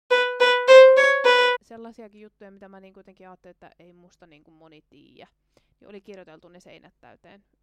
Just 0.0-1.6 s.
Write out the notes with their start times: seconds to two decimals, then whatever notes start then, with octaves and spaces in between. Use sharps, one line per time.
0.11 B4
0.40 B4
0.68 C5
0.97 C#5
1.25 B4